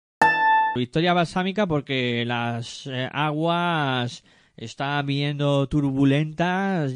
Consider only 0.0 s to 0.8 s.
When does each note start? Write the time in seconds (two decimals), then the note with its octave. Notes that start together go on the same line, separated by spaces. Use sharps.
0.21 A5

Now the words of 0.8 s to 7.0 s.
victoria balsámica porque las eh, aguas están viniendo turbulentas